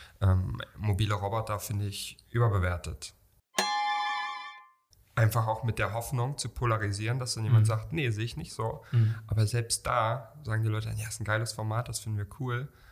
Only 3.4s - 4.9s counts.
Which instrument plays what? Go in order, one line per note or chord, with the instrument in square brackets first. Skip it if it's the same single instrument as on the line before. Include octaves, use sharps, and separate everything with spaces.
[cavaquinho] G#5 [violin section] C6 D6 A6